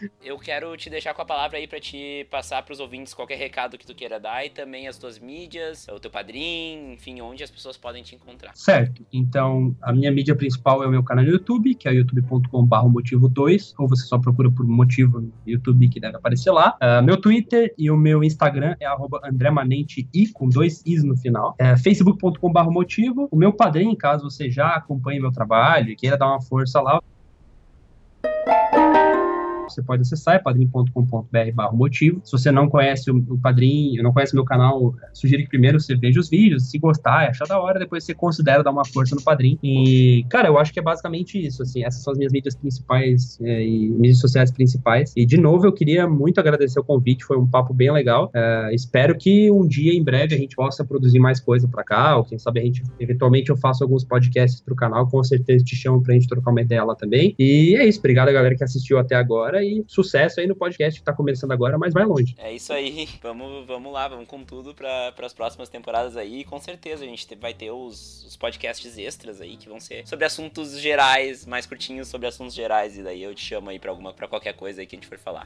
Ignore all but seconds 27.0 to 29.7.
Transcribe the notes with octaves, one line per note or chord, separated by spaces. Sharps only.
D#5
E5 F5 A5
D#4 A#4 D5 A5
G4 D#5 A5 A#5
F4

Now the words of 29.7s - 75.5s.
você pode acessar, é padrim.com.br motivo. Se você não conhece o, o padrinho, não conhece meu canal, sugiro que primeiro você veja os vídeos, se gostar, achar da hora, depois você considera dar uma força no padrinho. E, cara, eu acho que é basicamente isso. assim, essas são as minhas mídias principais é, e mídias sociais principais. E de novo, eu queria muito agradecer o convite, foi um papo bem legal. É, espero que um dia, em breve, a gente possa produzir mais coisa para cá, ou quem sabe a gente, eventualmente, eu faço alguns podcasts pro canal, com certeza te chamo pra gente trocar uma ideia lá também. E é isso, obrigado a galera que assistiu até agora e sucesso aí no podcast que tá começando agora, mas vai longe. É isso aí, vamos, vamos lá, vamos com tudo para as próximas temporadas aí, e com certeza a gente vai ter os, os podcasts extras aí que vão ser sobre assuntos gerais, mais curtinhos sobre assuntos gerais, e daí eu te chamo aí pra, alguma, pra qualquer coisa aí que a gente for falar.